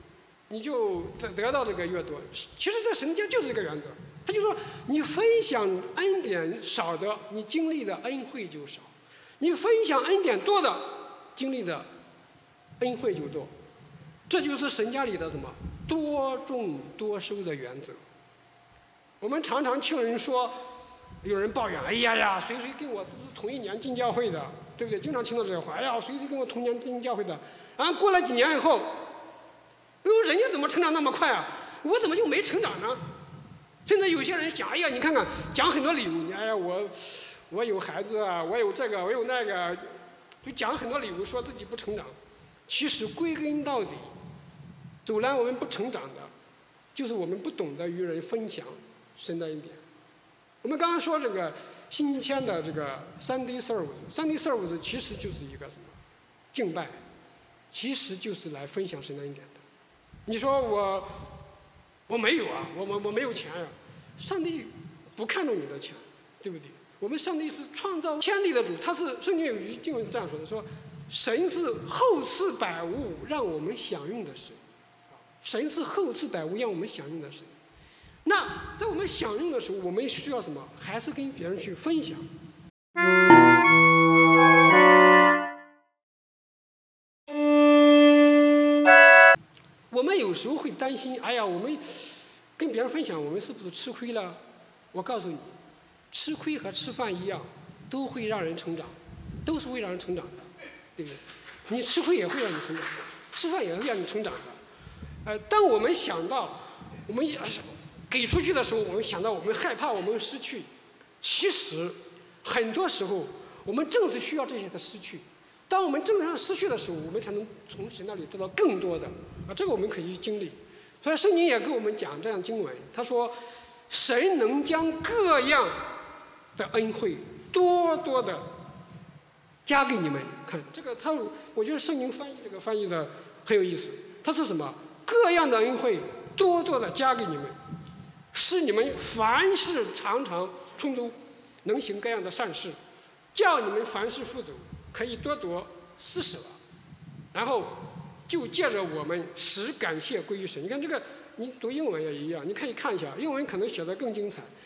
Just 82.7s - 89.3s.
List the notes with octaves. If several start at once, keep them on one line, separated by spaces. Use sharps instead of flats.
F#3 F4
B2 E4
E3 C#6
C5 G5 G#5
F#3 D4 F4 B5
D4
C#5 E5 F#5 B5 E6